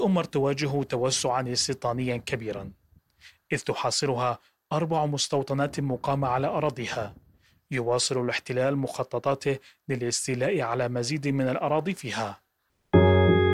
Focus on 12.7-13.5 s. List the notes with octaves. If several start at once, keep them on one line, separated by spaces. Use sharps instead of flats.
F#2 G#4
F#2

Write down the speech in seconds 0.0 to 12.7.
أمر تواجه توسعا استيطانيا كبيرا إذ تحاصرها أربع مستوطنات مقامة على أراضيها يواصل الاحتلال مخططاته للاستيلاء على مزيد من الأراضي فيها